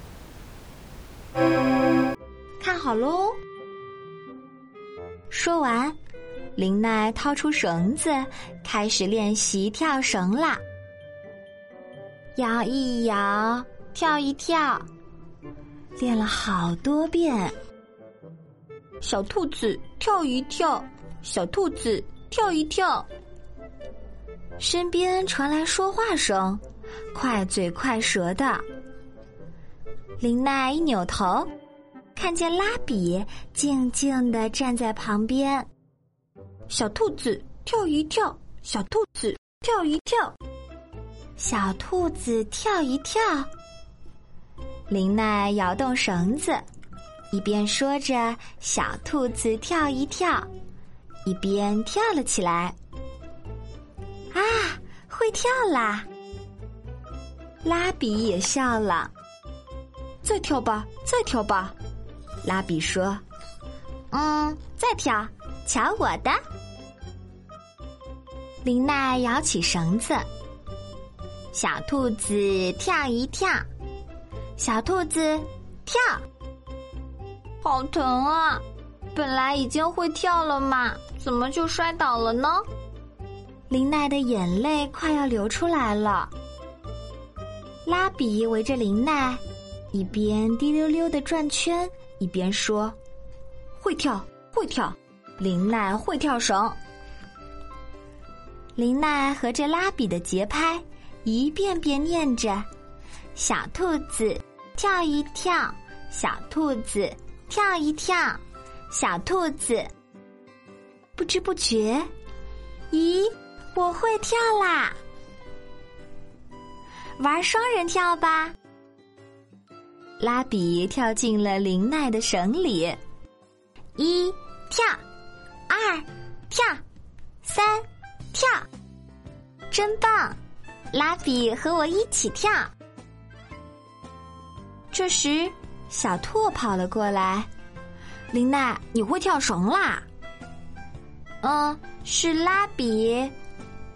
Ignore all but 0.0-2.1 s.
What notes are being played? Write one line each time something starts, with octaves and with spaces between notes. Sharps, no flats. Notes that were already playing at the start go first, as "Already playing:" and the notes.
C3 C4 E4 C#5 G5 D#7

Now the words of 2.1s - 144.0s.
看好喽。说完。林奈掏出绳子，开始练习跳绳啦。摇一摇，跳一跳，练了好多遍。小兔子跳一跳，小兔子跳一跳。身边传来说话声，快嘴快舌的。林奈一扭头，看见拉比静静的站在旁边。小兔子跳一跳，小兔子跳一跳，小兔子跳一跳。林奈摇动绳子，一边说着“小兔子跳一跳”，一边跳了起来。啊，会跳啦！拉比也笑了。再跳吧，再跳吧。拉比说：“嗯，再跳，瞧我的。”林奈摇起绳子，小兔子跳一跳，小兔子跳，好疼啊！本来已经会跳了嘛，怎么就摔倒了呢？林奈的眼泪快要流出来了。拉比围着林奈，一边滴溜溜的转圈，一边说：“会跳，会跳，林奈会跳绳。”林奈和着拉比的节拍，一遍遍念着：“小兔子跳一跳，小兔子跳一跳，小兔子。”不知不觉，咦，我会跳啦！玩双人跳吧。拉比跳进了林奈的绳里，一跳，二跳，三。跳，真棒！拉比和我一起跳。这时，小兔跑了过来：“林奈，你会跳绳啦？”“嗯，是拉比。”